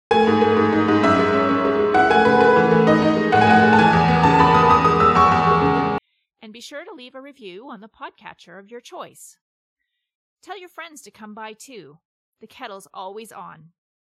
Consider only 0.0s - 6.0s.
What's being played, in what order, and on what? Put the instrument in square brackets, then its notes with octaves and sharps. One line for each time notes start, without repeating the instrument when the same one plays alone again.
[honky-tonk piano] A3 G#5
G#2
A3
G#2
D#4
G#2
F#2 E5
G#3
C#4
C#4
G#3
G#3
E4 F#5
A3 G#5
C#3 B4
A3 B4
E3
A3
D#4 D#5
D#4
G#3
A2 F#5
G#5
A2 F#5
G#3
A5
E3 G#5
E2
B3
C#3 A5
E2 B5
B3 D#6
E2 D#6
G#3 D#6
E2 E6
E2 C#6
E2
G#3
C#3
G#3